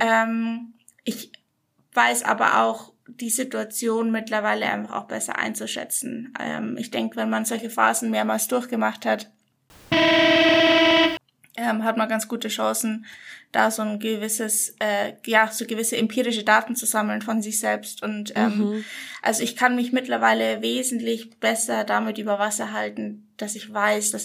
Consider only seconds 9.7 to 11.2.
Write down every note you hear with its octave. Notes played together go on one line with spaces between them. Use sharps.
D#4 E4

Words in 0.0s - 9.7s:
Ähm, ich weiß aber auch die Situation mittlerweile einfach auch besser einzuschätzen. Ähm, ich denke, wenn man solche Phasen mehrmals durchgemacht hat,